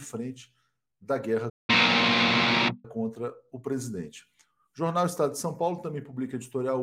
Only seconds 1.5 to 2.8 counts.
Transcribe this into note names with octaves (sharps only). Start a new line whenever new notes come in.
B1 A#2